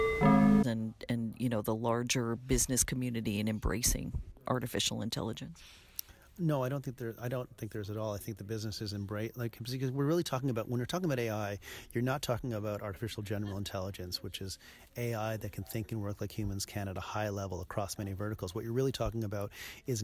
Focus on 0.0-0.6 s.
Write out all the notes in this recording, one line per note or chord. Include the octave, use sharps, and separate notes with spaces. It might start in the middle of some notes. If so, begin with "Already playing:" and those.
Already playing: A4
D#3 G#3 C4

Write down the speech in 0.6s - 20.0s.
and, and you know the larger business community in embracing artificial intelligence? No, I don't think there. I don't think there's at all. I think the businesses embrace like because we're really talking about when you're talking about AI, you're not talking about artificial general intelligence, which is AI that can think and work like humans can at a high level across many verticals. What you're really talking about is